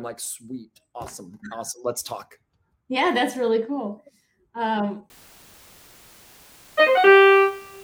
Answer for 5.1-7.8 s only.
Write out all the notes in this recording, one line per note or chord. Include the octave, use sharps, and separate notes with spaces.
D#5
C5
F#5
G4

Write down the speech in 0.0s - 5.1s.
like sweet awesome awesome let's talk yeah that's really cool. Um,